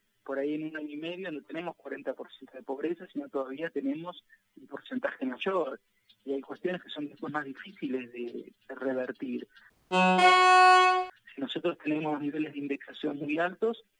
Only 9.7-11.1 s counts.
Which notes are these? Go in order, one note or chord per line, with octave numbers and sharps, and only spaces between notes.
F#3
F#4